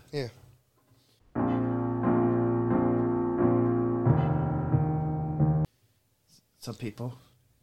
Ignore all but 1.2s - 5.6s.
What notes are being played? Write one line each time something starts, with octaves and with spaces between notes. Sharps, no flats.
A#1 A#2 F3 C4
A#1 A#2 F3 C4
A#1 A#2 F3 C4
A#1 A#2 F3 C4
F1 D#2 D#3
F1 D#2 D#3
D#2 D#3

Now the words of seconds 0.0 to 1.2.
Yeah.